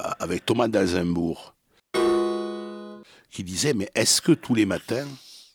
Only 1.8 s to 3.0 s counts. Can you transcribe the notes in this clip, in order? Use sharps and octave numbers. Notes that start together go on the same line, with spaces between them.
G#3 F4 F#4 A#4 B4